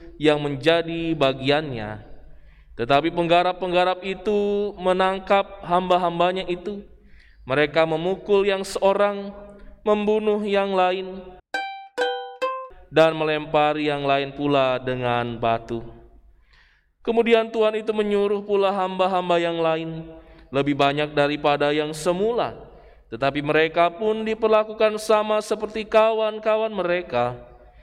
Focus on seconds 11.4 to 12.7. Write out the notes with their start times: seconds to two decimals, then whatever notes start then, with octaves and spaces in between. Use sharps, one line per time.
11.54 G5
11.98 B4 G5
12.42 C5